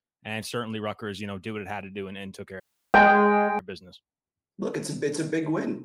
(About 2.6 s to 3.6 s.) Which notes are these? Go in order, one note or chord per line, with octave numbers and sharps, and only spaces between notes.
G#3 G5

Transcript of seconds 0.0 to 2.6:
and certainly Rutgers you know did what it had to do and, and took care